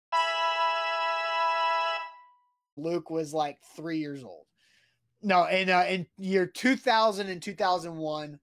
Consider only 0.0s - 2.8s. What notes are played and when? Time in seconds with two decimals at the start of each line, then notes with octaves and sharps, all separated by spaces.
0.12 E5 G#5 B5 E6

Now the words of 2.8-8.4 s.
Luke was like three years old? No, in uh, in year 2000 and 2001,